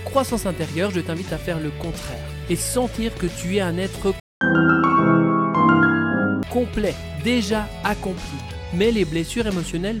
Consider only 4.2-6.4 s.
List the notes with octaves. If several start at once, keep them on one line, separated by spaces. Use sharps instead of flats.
E2 E3 G3 C4 G6
F6
E6
C#6
C3 E3 G#3
G2 E3 A#3 C6
F6
G#6
G#2 G3 C4